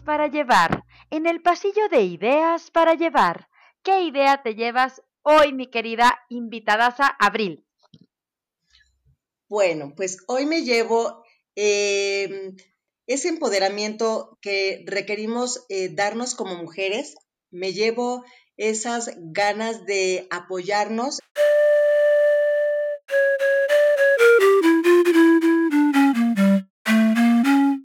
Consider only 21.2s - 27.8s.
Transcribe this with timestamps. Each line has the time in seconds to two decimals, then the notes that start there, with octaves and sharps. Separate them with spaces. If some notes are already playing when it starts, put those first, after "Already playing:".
21.37 D5
23.10 C#5
23.39 C#5
23.69 D5
23.97 C#5
24.18 A#4
24.40 G4
24.62 E4
24.84 F4
25.05 F4
25.13 E4
25.41 E4
25.71 D4
25.93 C#4
26.14 A#3
26.36 G3
26.87 A3
27.15 A#3
27.44 C#4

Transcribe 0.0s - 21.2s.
para llevar, en el pasillo de ideas para llevar, ¿qué idea te llevas hoy, mi querida invitadaza Abril? Bueno, pues hoy me llevo em, ese empoderamiento que requerimos eh, darnos como mujeres, me llevo esas ganas de apoyarnos